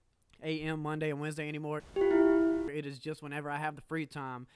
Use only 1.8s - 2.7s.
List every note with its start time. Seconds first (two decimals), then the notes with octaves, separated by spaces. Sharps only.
1.96 G4
2.01 F4
2.11 E4